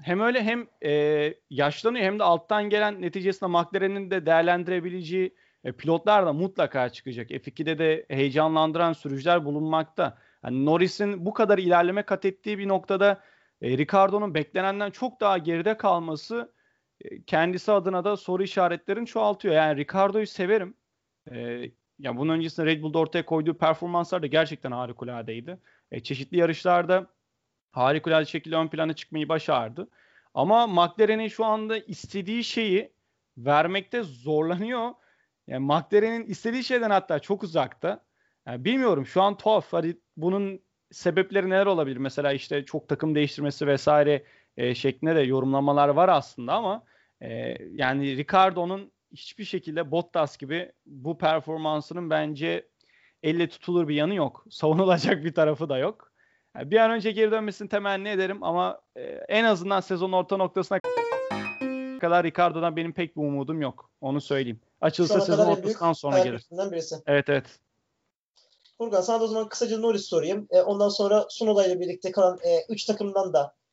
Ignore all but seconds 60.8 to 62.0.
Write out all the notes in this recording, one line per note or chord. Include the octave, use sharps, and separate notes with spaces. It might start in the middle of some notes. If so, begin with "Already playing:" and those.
B4
A#4
C5
G#1
D#7
C4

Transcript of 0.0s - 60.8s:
Hem öyle hem e, yaşlanıyor hem de alttan gelen neticesinde McLaren'in de değerlendirebileceği e, pilotlar da mutlaka çıkacak. F2'de de heyecanlandıran sürücüler bulunmakta. hani Norris'in bu kadar ilerleme kat ettiği bir noktada e, Ricardo'nun beklenenden çok daha geride kalması e, kendisi adına da soru işaretlerini çoğaltıyor. Yani Ricardo'yu severim. E, ya bunun öncesinde Red Bull'da ortaya koyduğu performanslar da gerçekten harikuladeydi. E, çeşitli yarışlarda harikulade şekilde ön plana çıkmayı başardı. Ama McLaren'in şu anda istediği şeyi vermekte zorlanıyor. Yani McLaren'in istediği şeyden hatta çok uzakta. Yani bilmiyorum şu an tuhaf. Hani bunun sebepleri neler olabilir? Mesela işte çok takım değiştirmesi vesaire e, şeklinde de yorumlamalar var aslında ama e, yani Ricardo'nun hiçbir şekilde Bottas gibi bu performansının bence elle tutulur bir yanı yok. Savunulacak bir tarafı da yok. Yani bir an önce geri dönmesini temenni ederim ama e, en azından sezon orta noktasına